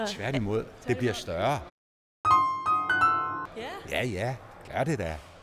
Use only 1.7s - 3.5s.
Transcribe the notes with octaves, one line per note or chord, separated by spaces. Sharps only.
D#6
C6
D#6
F#6
E6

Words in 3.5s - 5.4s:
Ja? Ja, ja. Gør det da.